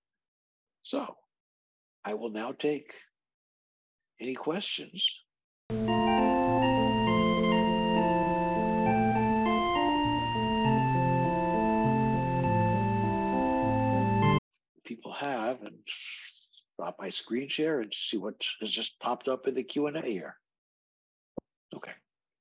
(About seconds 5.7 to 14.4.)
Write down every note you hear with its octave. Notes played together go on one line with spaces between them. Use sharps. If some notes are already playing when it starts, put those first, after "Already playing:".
Already playing: A#2 A3
F4 A#5
G5
C4 A5
A#2
A#5
A3
F3 C6
A3
C6
A#5
F3
E4 A5
F3
A3
A#2 G5
A3 A5
F4 C6
D4 A#5
A#2
A3
C3 A5
F3
E4
A3
C3
F3
A2 A5
G3
E4
C4
A2
G3
D3 C6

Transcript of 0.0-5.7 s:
So, I will now take any questions